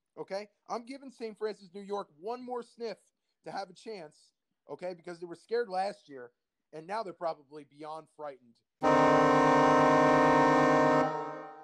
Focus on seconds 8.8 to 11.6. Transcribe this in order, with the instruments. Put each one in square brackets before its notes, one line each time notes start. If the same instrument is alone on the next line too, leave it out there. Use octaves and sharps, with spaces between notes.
[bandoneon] D3 D#3 C4 D#4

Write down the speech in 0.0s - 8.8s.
Okay, I'm giving St. Francis, New York, one more sniff to have a chance. Okay, because they were scared last year, and now they're probably beyond frightened